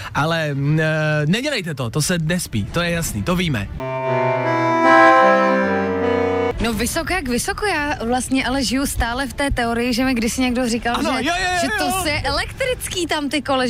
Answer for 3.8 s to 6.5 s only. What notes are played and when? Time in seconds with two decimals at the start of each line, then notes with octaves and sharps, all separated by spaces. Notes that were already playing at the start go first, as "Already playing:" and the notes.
Already playing: C3
4.05 B2
4.44 E4
4.84 C4
5.22 G3
5.62 F#2
6.01 B3